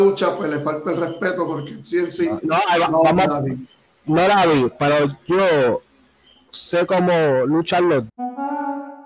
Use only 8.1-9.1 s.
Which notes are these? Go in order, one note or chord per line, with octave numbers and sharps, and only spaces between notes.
B3
C#4
D4
C#4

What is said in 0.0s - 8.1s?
lucha, pues le falta el respeto porque sí en sí no, no, la vi. no la vi, pero yo sé cómo luchan los